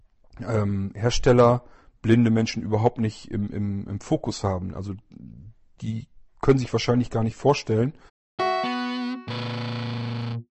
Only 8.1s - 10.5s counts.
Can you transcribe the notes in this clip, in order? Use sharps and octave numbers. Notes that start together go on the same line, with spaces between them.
F#4 E5
B3
A#2 B4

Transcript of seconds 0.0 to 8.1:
ähm, Hersteller blinde Menschen überhaupt nicht im, im, im Fokus haben. Also die können sich wahrscheinlich gar nicht vorstellen,